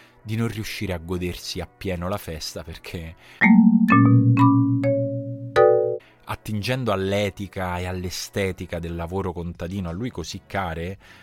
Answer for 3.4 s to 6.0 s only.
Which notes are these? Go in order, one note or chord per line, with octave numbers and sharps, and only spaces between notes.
F#3 G3 A3 A#3
A#2 C#4 A6
B2
C#4 B5 D6
C#5
F#4 A4 B4 D5 G5 D#6